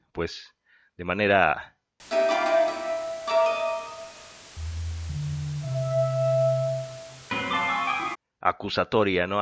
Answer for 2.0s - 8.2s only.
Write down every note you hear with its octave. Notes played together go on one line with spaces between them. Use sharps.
D#4 G4 E5
F4 G5 B5 D6
D#4 E4
E5
A#4 E5 A#5 D6
D#5
E2
D3
C3 E5
F#3 C4 B4
F5 A5 C6 D6
G#5 C#6 E6
G5 G#5 D#6
E4 F4 C#6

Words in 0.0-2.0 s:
pues de manera